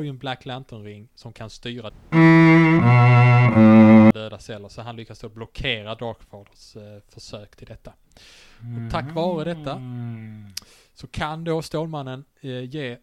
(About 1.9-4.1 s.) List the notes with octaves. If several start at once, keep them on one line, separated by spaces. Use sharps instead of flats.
E3
B2
A2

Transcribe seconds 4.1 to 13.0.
döda celler, så han lyckas då blockera Darkfathers eh, försök till detta. Och tack vare detta Mm. Så kan då Stålmannen eh, ge